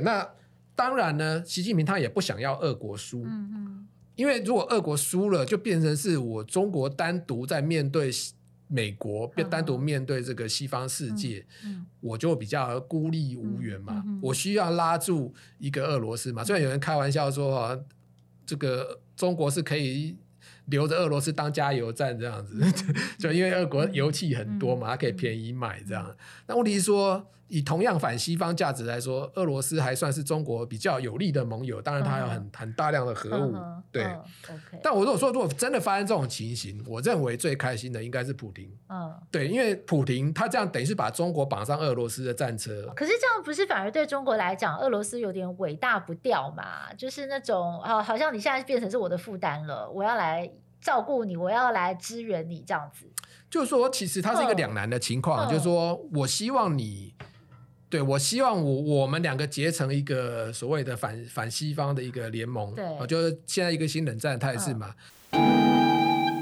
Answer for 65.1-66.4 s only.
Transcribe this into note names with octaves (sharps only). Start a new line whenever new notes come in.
D3 E3 G#3 A#3 B3 G5 G#5